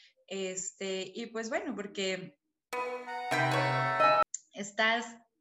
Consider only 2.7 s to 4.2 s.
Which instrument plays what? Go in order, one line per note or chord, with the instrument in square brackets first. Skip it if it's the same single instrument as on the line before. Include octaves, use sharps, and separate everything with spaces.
[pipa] B3
[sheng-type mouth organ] F#5 A#5
[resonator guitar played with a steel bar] C3 [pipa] D#3 G5 B5
[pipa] A3 C#5
[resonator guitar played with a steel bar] D#5 G#5 [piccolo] E6